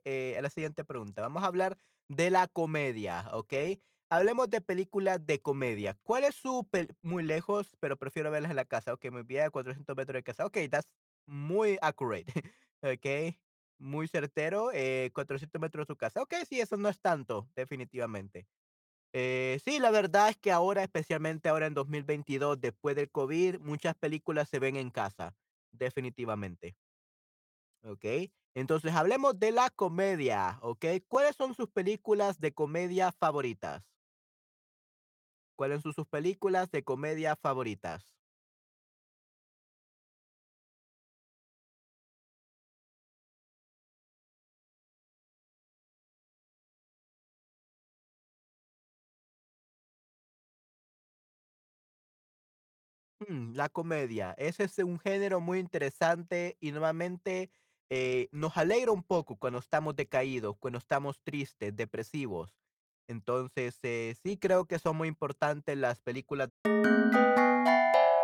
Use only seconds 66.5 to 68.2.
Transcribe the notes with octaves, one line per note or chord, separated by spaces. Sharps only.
A3 G#4 D#5 A#6
A3 A#3 C4 F#6 G6
B4 D#5 G5 D#6 F#6 B6
B3 G#5 C#6 A#6 C7
E5 F#5 G5 B5 A6 C7
C5 D5 E5 F#5 G#5 B5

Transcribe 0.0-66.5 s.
eh, a la siguiente pregunta. Vamos a hablar de la comedia, ¿okey? Hablemos de películas de comedia. ¿Cuál es su pel muy lejos, pero prefiero verlas en la casa. Okey, muy bien, a 400 metros de casa. Okey, that's muy accurate. Okey, muy certero, eh, 400 metros de su casa. Okey, sí, eso no es tanto, definitivamente. Eh, sí, la verdad es que ahora, especialmente ahora en 2022, después del COVID, muchas películas se ven en casa, definitivamente. Okey. Entonces, hablemos de la comedia, ¿okey? ¿Cuáles son sus películas de comedia favoritas? ¿Cuáles son sus películas de comedia favoritas? Mm, la comedia. Ese es un género muy interesante y nuevamente eh, nos alegra un poco cuando estamos decaídos, cuando estamos tristes, depresivos. Entonces, eh, sí creo que son muy importantes las películas